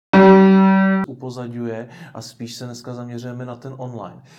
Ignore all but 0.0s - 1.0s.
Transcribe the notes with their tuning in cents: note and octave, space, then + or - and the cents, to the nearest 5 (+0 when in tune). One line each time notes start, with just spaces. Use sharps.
G3 -35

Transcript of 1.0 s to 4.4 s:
upozadňuje a spíš se dneska zaměřujeme na ten online.